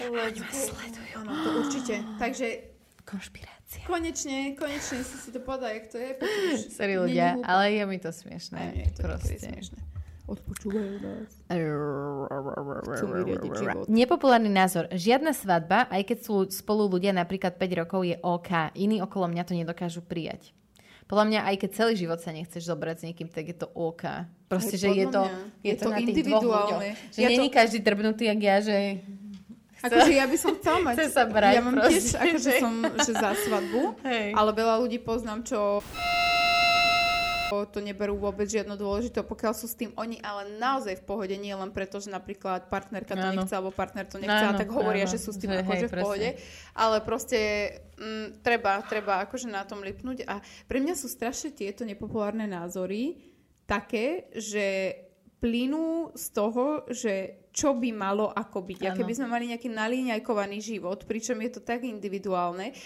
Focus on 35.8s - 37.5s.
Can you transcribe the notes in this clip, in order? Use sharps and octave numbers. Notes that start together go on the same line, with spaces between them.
F5 E6